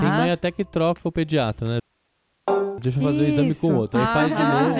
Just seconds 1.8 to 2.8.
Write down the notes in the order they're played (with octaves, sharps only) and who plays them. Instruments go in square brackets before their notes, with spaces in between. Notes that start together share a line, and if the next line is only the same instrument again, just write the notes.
[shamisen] G3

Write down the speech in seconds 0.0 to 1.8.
Tem mãe até que troca o pediatra, né?